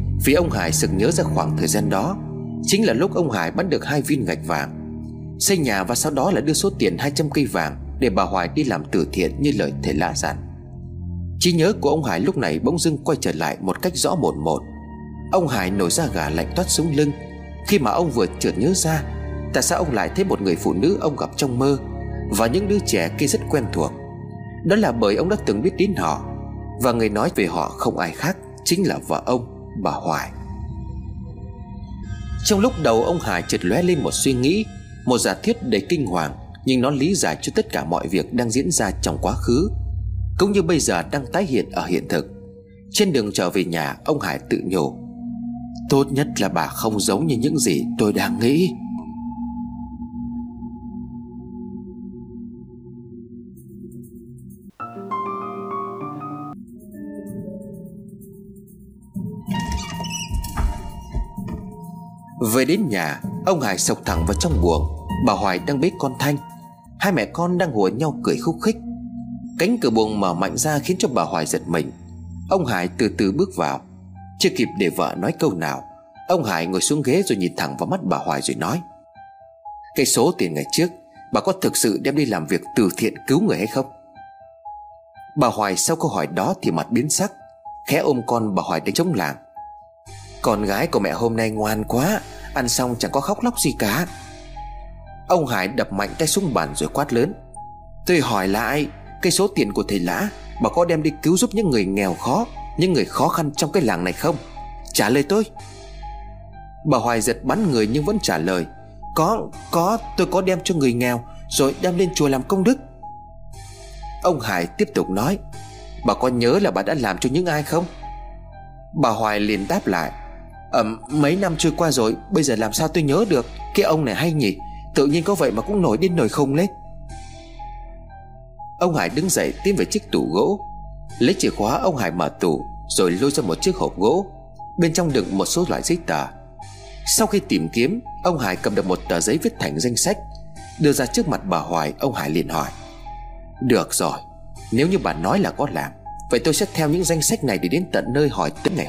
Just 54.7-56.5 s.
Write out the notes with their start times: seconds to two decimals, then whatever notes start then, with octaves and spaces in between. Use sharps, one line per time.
54.80 A#2 E6
54.96 G3
55.10 G3 C6
55.26 G3 D6
55.41 A#2 D#6
55.56 G3
55.71 G3 C#6
55.86 A#2
56.01 D3 D6
56.15 D3 D#6
56.30 D3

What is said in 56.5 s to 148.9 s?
Về đến nhà, Ông Hải sộc thẳng vào trong buồng. Bà Hoài đang bế con Thanh. Hai mẹ con đang hùa nhau cười khúc khích. Cánh cửa buồng mở mạnh ra khiến cho bà Hoài giật mình. Ông Hải từ từ bước vào. Chưa kịp để vợ nói câu nào, Ông Hải ngồi xuống ghế rồi nhìn thẳng vào mắt bà Hoài rồi nói, Cái số tiền ngày trước, Bà có thực sự đem đi làm việc từ thiện cứu người hay không? Bà Hoài sau câu hỏi đó thì mặt biến sắc, Khẽ ôm con bà Hoài đến chống làng. Con gái của mẹ hôm nay ngoan quá Ăn xong chẳng có khóc lóc gì cả. Ông Hải đập mạnh tay xuống bàn rồi quát lớn. Tôi hỏi lại Cái số tiền của thầy Lã Bà có đem đi cứu giúp những người nghèo khó Những người khó khăn trong cái làng này không? Trả lời tôi. Bà Hoài giật bắn người nhưng vẫn trả lời. Có, có, tôi có đem cho người nghèo Rồi đem lên chùa làm công đức. Ông Hải tiếp tục nói. Bà có nhớ là bà đã làm cho những ai không? Bà Hoài liền đáp lại à, mấy năm trôi qua rồi Bây giờ làm sao tôi nhớ được? Cái ông này hay nhỉ? Tự nhiên có vậy mà cũng nổi đến nổi không lên Ông Hải đứng dậy tiến về chiếc tủ gỗ. Lấy chìa khóa ông Hải mở tủ Rồi lôi ra một chiếc hộp gỗ. Bên trong đựng một số loại giấy tờ. Sau khi tìm kiếm Ông Hải cầm được một tờ giấy viết thành danh sách. Đưa ra trước mặt bà Hoài Ông Hải liền hỏi. Được rồi Nếu như bà nói là có làm Vậy tôi sẽ theo những danh sách này để đến tận nơi hỏi tới ngày